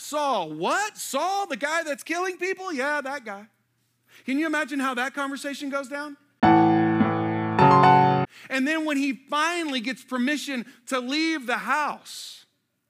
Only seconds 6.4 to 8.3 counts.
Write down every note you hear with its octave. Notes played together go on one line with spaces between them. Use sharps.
A2 E3 F#5 A5
A2 E3
C#3 F#3 A5
C6
F#5 A5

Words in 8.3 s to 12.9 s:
And then when he finally gets permission to leave the house,